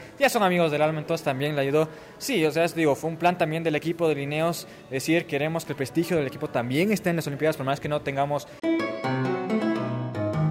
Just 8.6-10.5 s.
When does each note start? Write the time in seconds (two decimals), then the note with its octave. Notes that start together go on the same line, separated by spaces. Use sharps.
8.63 E4
8.79 C#5
9.04 C3
9.25 F#3
9.50 A3
9.61 E4
9.76 B1
10.15 G#2
10.33 D#2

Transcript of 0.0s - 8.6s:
Ya son amigos del alma, entonces también le ayudó. Sí, o sea, es- digo, fue un plan también del equipo de Lineos, decir, queremos que el prestigio del equipo también esté en las Olimpiadas, por más que no tengamos,